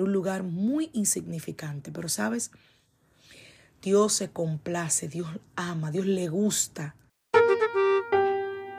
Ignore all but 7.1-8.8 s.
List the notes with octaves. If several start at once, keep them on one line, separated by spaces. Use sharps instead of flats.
A4 A#4
G4
A4
G4
G4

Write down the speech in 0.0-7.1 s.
un lugar muy insignificante. Pero sabes, Dios se complace, Dios ama, Dios le gusta